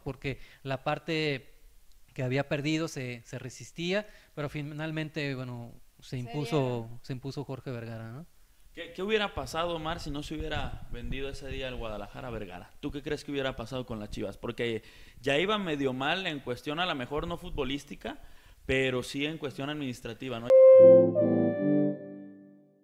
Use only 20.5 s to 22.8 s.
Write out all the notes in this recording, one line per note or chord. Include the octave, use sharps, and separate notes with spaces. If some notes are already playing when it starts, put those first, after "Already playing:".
Already playing: C5
A2 F3 C4
A2 E3 G3 B3 D5
D3 G3 D4